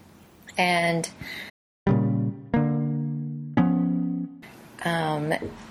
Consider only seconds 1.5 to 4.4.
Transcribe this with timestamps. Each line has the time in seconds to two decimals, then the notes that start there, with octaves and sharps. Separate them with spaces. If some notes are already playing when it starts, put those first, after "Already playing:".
1.87 A#2 C#3 G3
2.54 D3 A#3
3.57 F3 B3 C#4